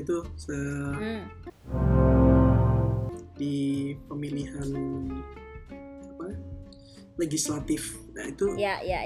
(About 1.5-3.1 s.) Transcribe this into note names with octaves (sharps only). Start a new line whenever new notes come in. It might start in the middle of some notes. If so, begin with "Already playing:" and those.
C2 A2 C3 F3